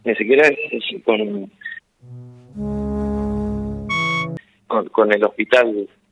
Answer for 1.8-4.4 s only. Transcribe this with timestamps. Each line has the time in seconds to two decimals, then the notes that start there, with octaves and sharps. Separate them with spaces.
2.01 B2
2.54 G#1 C#2 C#3 G#3
3.90 C#3 E3 C#6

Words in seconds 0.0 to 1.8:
Ni siquiera es- con,